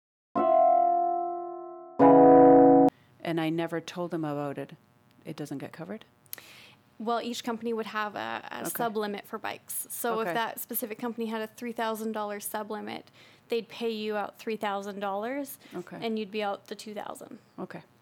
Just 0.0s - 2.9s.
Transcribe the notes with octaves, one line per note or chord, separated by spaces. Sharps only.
F4 E5 F#5
C#3 E3 D#5 F#5